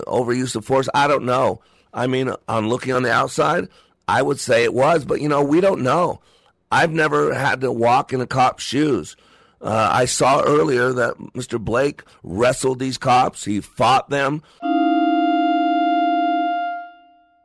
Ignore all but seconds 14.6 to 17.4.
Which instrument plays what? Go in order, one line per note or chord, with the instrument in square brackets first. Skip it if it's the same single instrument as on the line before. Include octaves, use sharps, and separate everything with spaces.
[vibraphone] C#4 D#4 E4 [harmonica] F5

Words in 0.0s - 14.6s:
overuse of force? I don't know. I mean, on looking on the outside, I would say it was, but you know, we don't know. I've never had to walk in a cop's shoes. Uh, I saw earlier that Mr. Blake wrestled these cops. He fought them.